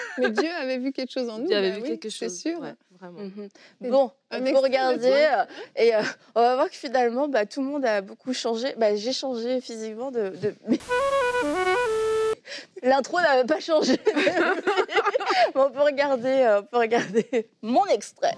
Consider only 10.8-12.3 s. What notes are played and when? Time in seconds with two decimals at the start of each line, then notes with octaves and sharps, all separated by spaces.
10.90 B4
10.99 C#5
11.11 C#5
11.21 B4
11.33 B4
11.43 D4
11.54 F#4
11.65 F#4
11.75 B4
11.86 A4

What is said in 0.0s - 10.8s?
Mais Dieu avait vu quelque chose en nous. Dieu avait bah vu oui, quelque chose. C'est sûr. ouais, vraiment. Mhm. Bon, on peut regarder euh, et euh, on va voir que finalement, bah, tout le monde a beaucoup changé. Bah, j'ai changé physiquement, de,